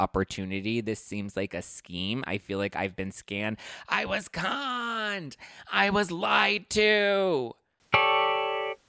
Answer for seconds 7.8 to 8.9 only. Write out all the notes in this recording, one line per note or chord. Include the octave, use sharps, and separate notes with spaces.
G4 A4 C#5 D5